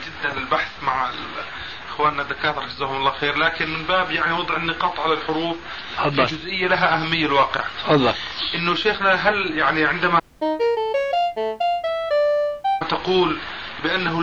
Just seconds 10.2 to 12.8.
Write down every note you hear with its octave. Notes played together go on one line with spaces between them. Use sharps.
D#4
A#4
A4
C#5
F5
A3
F5
E5
D5
G5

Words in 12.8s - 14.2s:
تقول بأنه